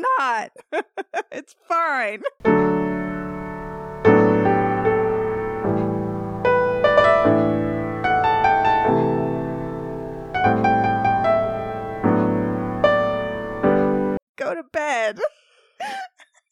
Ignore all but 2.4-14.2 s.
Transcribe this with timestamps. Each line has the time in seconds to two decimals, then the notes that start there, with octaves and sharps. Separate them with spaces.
2.45 D3 F#3 A3 A4
4.05 A2 F#3 B3 D4 A4
4.45 G4
4.85 A4
5.64 A2 E3 G3
6.45 B4
6.84 D5
6.97 D5
7.04 E5
7.24 A2 E3 A3 D4
8.04 F#5
8.24 A5
8.44 G5
8.65 A5
8.84 C3 E3 A3
10.34 F#5
10.44 A2 G3 C4 G5
10.64 G5
10.84 G5
11.04 G5
11.24 E5
12.03 A2 F#3 B3 D4
12.84 D5
13.63 D3 G3 B3 D4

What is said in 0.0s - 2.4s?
not. it's fine.